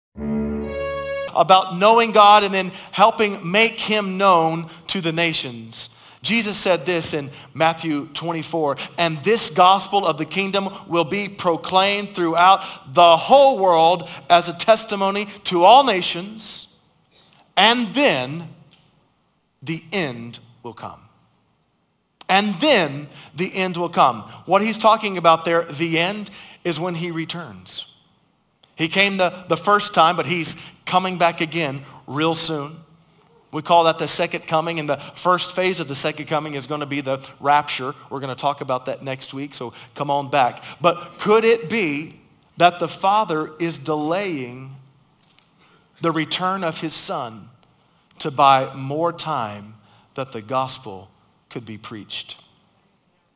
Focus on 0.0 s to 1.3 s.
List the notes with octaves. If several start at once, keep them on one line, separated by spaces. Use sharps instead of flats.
D2
C#5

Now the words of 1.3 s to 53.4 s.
about knowing God and then helping make him known to the nations. Jesus said this in Matthew 24, and this gospel of the kingdom will be proclaimed throughout the whole world as a testimony to all nations, and then the end will come. And then the end will come. What he's talking about there, the end, is when he returns. He came the, the first time, but he's coming back again real soon. We call that the second coming, and the first phase of the second coming is going to be the rapture. We're going to talk about that next week, so come on back. But could it be that the Father is delaying the return of his Son to buy more time that the gospel could be preached.